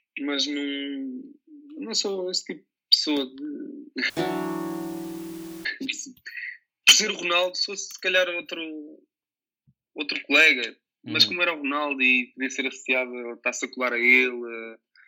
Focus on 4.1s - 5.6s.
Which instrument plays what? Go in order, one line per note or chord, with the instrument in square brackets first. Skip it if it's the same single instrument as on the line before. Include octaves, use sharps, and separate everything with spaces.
[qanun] E3 F#3 D4 E4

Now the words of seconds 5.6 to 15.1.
de ser o Ronaldo, se fosse se calhar outro, outro colega, mas uhum. como era o Ronaldo e podia ser associado, está-se a colar a ele,